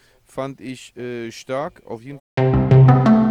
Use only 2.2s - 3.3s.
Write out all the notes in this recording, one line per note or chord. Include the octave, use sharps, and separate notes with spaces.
C3
C2
C3
B3
A3